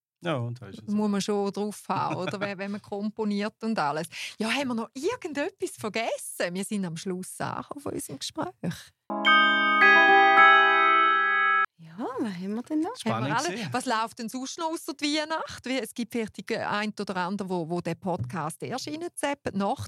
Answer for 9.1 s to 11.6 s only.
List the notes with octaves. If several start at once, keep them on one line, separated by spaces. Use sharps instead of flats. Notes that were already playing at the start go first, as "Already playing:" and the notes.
Already playing: G#3 C#4 E4
D#6 G6 C#7 G7
G4 G#6 B6 D#7
E4
G4
G#4 E6 G#6 C#7